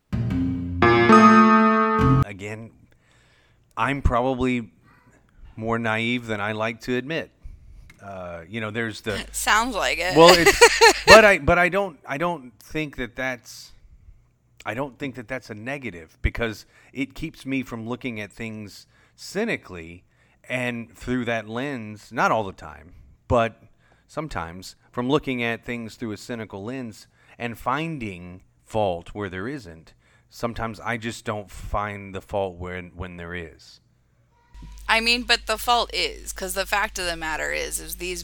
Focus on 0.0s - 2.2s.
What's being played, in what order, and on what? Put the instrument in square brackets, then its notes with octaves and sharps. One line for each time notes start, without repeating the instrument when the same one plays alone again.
[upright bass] A#1
F2
[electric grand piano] A#2 [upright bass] A#3
[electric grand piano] A3 D#6
[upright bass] F1 F#2